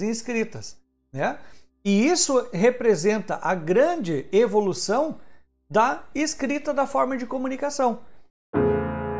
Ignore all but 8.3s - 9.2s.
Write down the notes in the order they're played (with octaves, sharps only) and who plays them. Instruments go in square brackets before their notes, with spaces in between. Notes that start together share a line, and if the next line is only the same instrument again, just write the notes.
[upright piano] E2 C#3 F3 A3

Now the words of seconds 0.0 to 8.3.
em escritas, né? E isso representa a grande evolução da escrita da forma de comunicação.